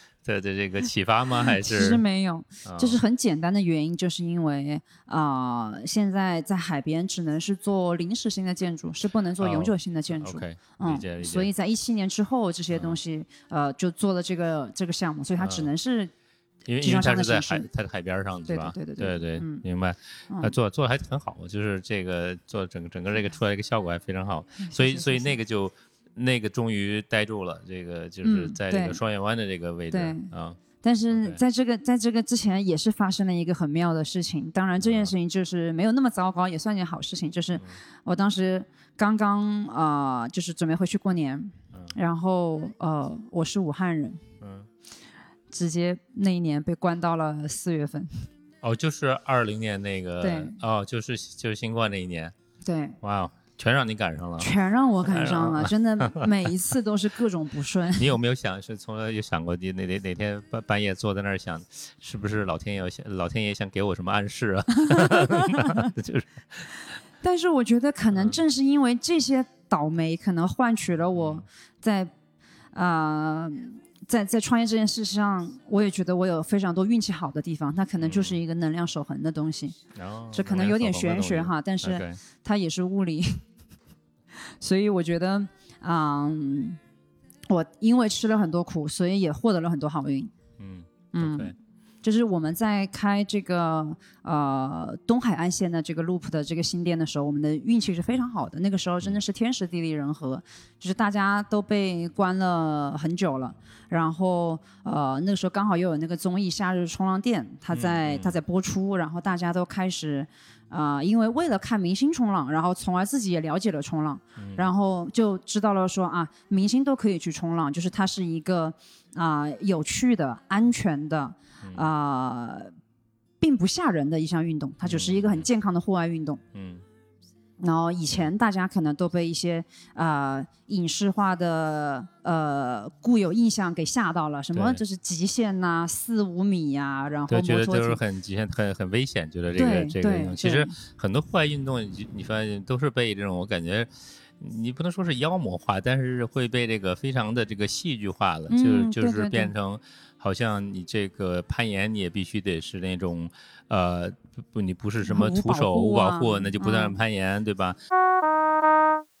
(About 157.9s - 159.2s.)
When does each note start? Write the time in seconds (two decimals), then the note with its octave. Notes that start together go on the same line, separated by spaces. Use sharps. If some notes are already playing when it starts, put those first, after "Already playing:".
Already playing: F#4
158.22 D#4
158.62 D#4